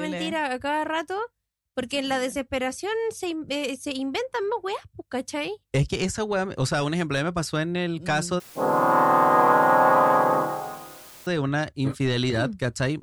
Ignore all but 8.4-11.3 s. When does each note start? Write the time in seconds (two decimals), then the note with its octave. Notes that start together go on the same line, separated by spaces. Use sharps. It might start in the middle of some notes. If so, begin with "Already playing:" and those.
8.57 B2 D3 E3 F#3 G#3 C4